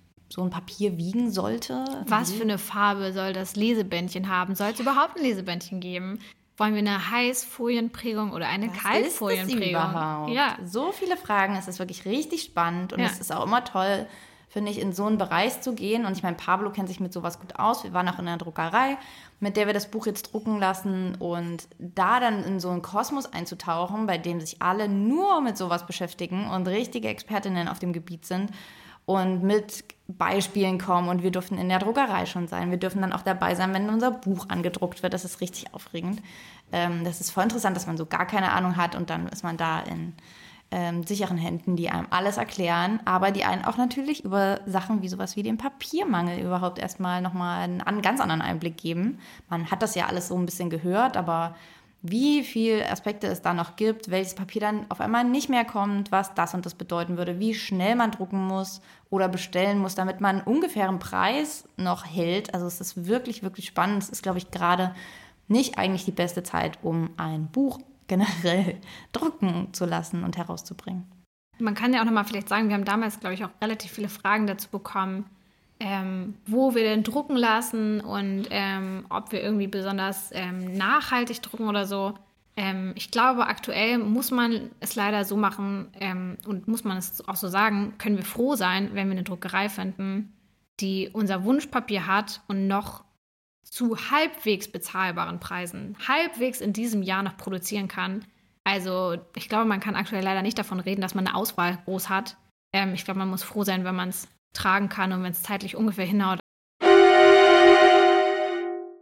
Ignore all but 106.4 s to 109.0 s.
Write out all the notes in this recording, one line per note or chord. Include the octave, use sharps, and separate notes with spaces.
F4 G4 D#5 F#5